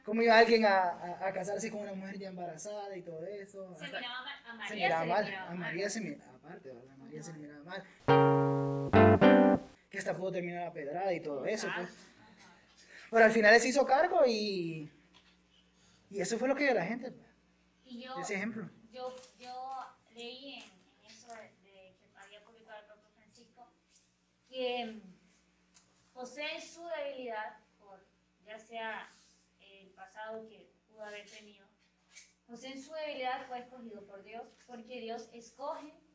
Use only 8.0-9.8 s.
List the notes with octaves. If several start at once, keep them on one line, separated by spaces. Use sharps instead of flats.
C#3 A#4 G5
G2 A3 F4
G3 B3 C4 D4 G5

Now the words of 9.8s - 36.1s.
que hasta pudo terminar la pedrada y todo eso, pues. Ajá. Pero al final se hizo cargo y, y eso fue lo que dio la gente, pues, Y yo, ese ejemplo. yo, yo leí en, en eso de, de que había publicado el propio Francisco que mm, José en su debilidad, por ya sea el pasado que pudo haber tenido, José en su debilidad fue escogido por Dios porque Dios escoge